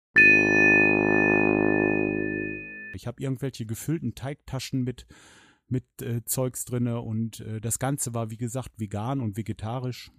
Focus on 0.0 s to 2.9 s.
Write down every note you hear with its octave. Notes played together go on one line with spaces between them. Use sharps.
G#1 A6 D#7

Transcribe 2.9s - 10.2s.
Ich habe irgendwelche gefüllten Teigtaschen mit mit äh, Zeugs drinne und äh, das Ganze war wie gesagt vegan und vegetarisch